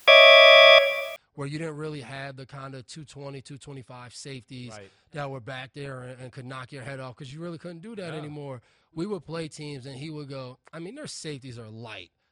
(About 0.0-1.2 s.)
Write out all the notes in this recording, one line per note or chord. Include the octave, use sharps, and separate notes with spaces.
C#5 D#5 E5 D6 G#6